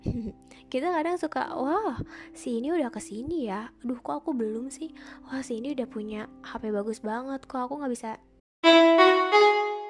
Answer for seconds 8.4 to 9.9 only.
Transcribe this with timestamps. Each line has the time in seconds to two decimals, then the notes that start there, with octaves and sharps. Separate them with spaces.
8.64 E4
8.98 F#4
9.32 G#4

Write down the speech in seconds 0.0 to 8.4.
Kita kadang suka wah si ini udah ke sini ya. Aduh kok aku belum sih? Wah si ini udah punya HP bagus banget kok aku nggak bisa